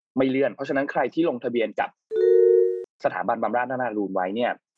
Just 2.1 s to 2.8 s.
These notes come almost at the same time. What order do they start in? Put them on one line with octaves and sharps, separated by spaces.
A4 F#4 A#4